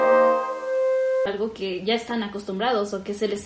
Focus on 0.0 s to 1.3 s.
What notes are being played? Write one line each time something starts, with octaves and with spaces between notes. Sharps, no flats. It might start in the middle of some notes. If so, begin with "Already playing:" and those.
Already playing: A#3 D#4 G4 C5
C5